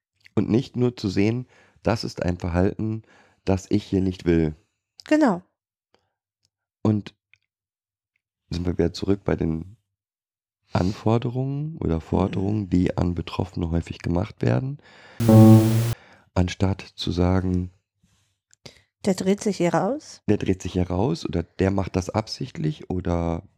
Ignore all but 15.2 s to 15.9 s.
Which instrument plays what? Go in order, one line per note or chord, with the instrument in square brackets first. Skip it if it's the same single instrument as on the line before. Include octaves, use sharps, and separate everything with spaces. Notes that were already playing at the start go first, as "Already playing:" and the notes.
Already playing: [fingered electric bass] A#2
[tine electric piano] A2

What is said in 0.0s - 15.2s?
und nicht nur zu sehen, das ist ein Verhalten, dass ich hier nicht will. Genau. Und sind wir wieder zurück bei den Anforderungen oder Forderungen, die an Betroffene häufig gemacht werden,